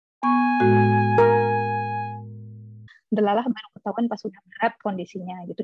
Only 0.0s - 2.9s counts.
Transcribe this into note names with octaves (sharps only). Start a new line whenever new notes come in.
B3 G#5 C#6
A2 G#3 F#4
A#4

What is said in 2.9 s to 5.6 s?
delalah baru ketahuan pas sudah berat kondisinya gitu.